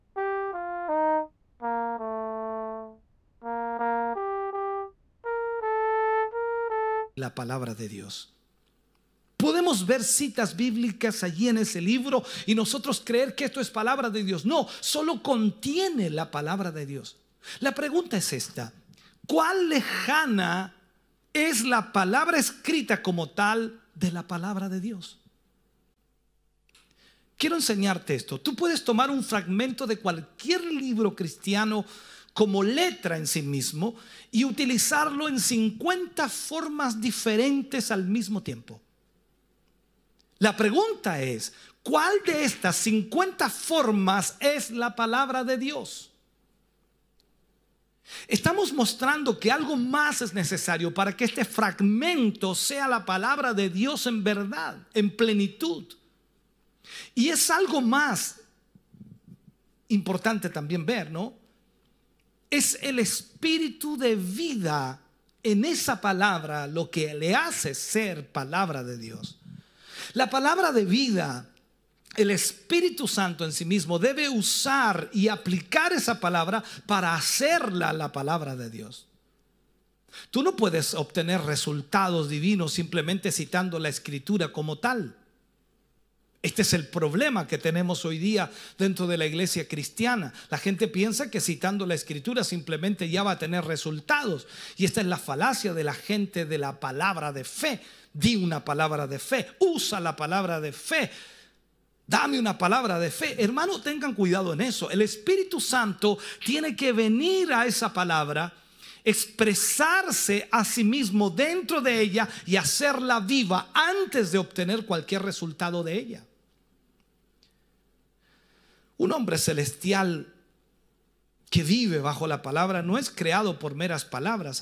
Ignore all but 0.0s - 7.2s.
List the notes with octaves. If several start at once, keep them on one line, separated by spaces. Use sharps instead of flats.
G4
F4
D#4
A#3
A3
A#3
A#3
G4
G4
A#4
A4
A#4
A4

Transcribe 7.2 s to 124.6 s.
la palabra de Dios. Podemos ver citas bíblicas allí en ese libro y nosotros creer que esto es palabra de Dios. No, solo contiene la palabra de Dios. La pregunta es esta. ¿Cuál lejana es la palabra escrita como tal de la palabra de Dios? Quiero enseñarte esto. Tú puedes tomar un fragmento de cualquier libro cristiano como letra en sí mismo y utilizarlo en 50 formas diferentes al mismo tiempo. La pregunta es, ¿cuál de estas 50 formas es la palabra de Dios? Estamos mostrando que algo más es necesario para que este fragmento sea la palabra de Dios en verdad, en plenitud. Y es algo más importante también ver, ¿no? Es el espíritu de vida en esa palabra lo que le hace ser palabra de Dios. La palabra de vida, el Espíritu Santo en sí mismo debe usar y aplicar esa palabra para hacerla la palabra de Dios. Tú no puedes obtener resultados divinos simplemente citando la escritura como tal. Este es el problema que tenemos hoy día dentro de la iglesia cristiana. La gente piensa que citando la escritura simplemente ya va a tener resultados. Y esta es la falacia de la gente de la palabra de fe. Di una palabra de fe, usa la palabra de fe. Dame una palabra de fe. Hermano, tengan cuidado en eso. El Espíritu Santo tiene que venir a esa palabra expresarse a sí mismo dentro de ella y hacerla viva antes de obtener cualquier resultado de ella. Un hombre celestial que vive bajo la palabra no es creado por meras palabras,